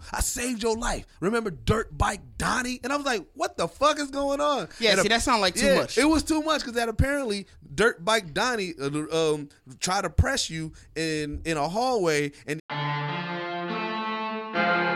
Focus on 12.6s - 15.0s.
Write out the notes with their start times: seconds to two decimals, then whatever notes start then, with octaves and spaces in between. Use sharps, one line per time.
12.71 D3 D4
13.08 F3
13.70 A3 E5
14.55 C#2 F3 G#3